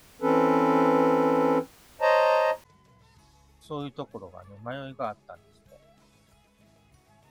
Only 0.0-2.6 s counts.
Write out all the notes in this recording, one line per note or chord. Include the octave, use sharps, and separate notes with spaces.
E3 C4 C#4 A4 B4
C5 C#5 D#5 A5 A#5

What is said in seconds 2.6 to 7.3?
そういうところがね、迷いがあったんですね。